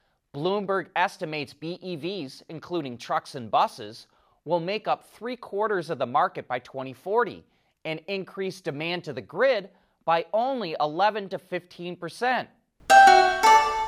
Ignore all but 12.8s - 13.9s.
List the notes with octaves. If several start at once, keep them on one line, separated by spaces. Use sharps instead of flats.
E5 G5
F#4
A4 D5